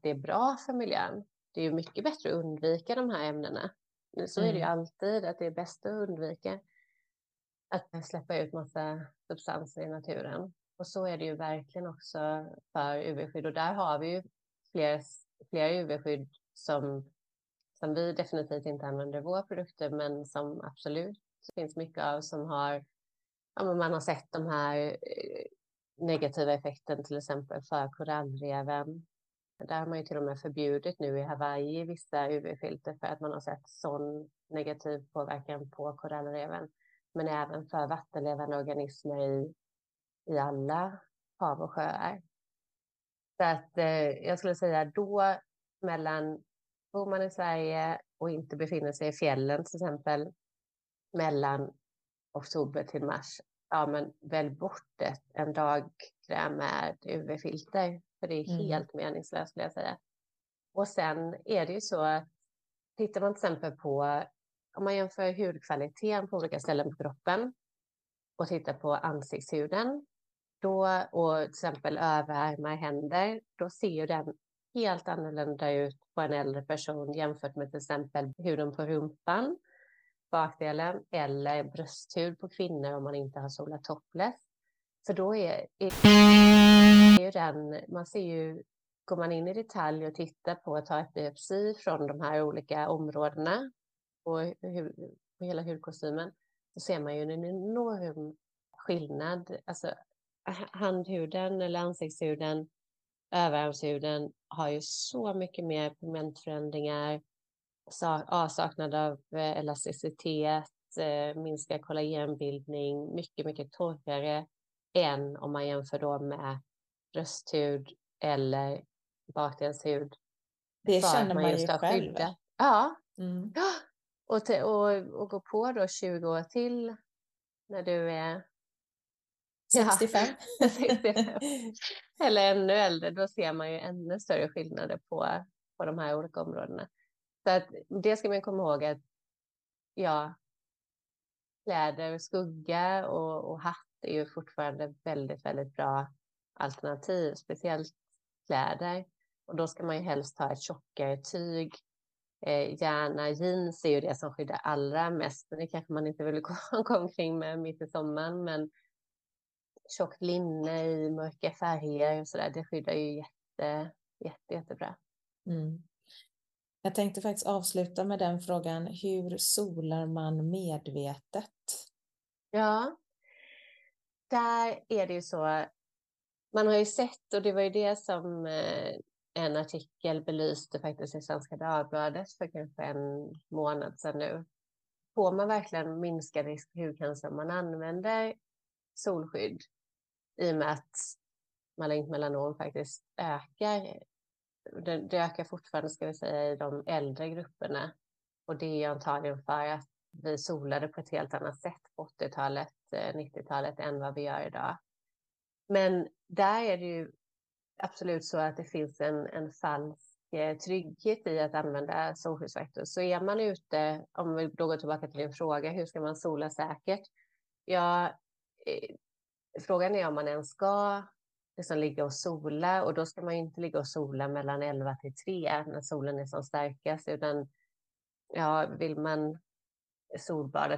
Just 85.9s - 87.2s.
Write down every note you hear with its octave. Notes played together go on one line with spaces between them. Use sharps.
G#3